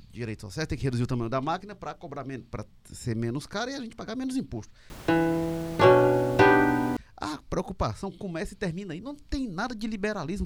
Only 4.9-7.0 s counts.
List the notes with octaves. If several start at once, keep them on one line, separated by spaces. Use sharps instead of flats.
E3
B2 C#4 D4
B3 D4 D#4 G4